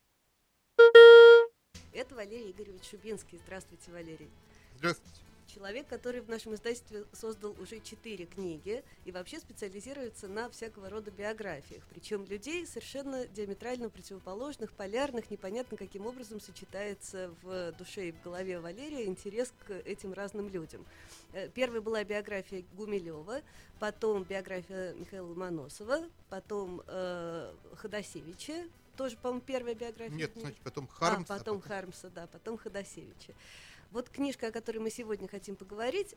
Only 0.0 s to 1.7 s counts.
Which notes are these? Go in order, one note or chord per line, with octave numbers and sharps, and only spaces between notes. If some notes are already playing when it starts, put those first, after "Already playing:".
A#4
A#4